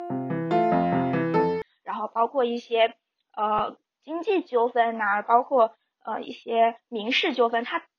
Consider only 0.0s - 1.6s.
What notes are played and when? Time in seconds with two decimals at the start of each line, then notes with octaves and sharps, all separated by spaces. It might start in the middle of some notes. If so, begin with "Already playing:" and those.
Already playing: F4
0.10 C3
0.30 E3
0.51 A3 F4
0.72 F2
0.92 C3
1.13 E3
1.34 F2 A4